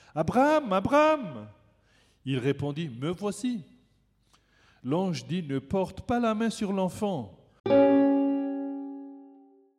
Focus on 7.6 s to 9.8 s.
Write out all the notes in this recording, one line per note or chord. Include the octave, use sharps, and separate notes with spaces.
C#4 G4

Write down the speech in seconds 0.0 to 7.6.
Abraham, Abraham Il répondit, Me voici. L'ange dit, Ne porte pas la main sur l'enfant